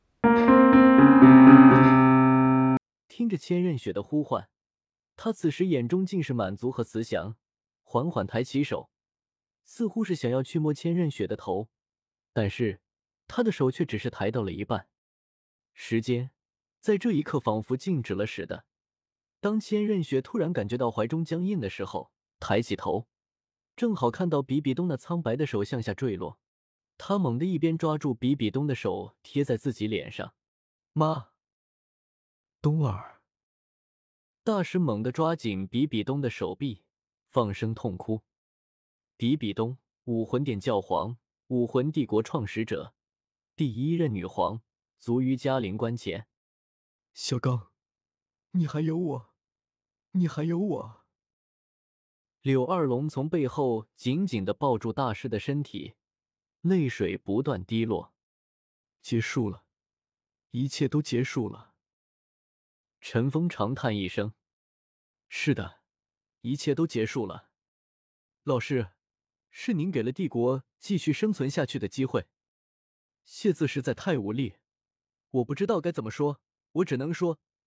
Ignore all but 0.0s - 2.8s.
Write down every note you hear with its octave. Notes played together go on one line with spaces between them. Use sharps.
A#3
C4
C4
C#3
C3
C#3
C3